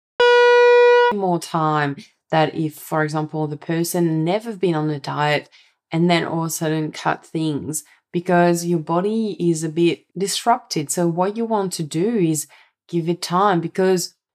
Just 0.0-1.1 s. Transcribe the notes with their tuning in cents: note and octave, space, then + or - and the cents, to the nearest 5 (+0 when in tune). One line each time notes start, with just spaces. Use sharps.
B4 -35